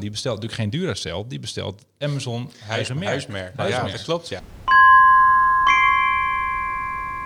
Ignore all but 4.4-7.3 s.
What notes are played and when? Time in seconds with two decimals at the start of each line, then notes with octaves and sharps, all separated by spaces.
4.68 C6 G#6
5.67 C#6 C7 D7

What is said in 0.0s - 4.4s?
Die bestelt natuurlijk geen Duracell, die bestelt Amazon huismerk. Huismerk. Ja, Huismerk. dat klopt, ja.